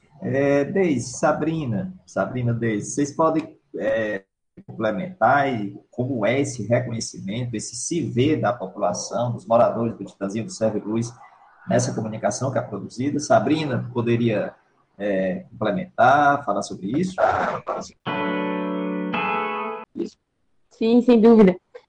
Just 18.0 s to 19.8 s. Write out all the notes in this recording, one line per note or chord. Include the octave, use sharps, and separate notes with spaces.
F#3 A3 D4 B4
A3 G#4 A4 B4 E5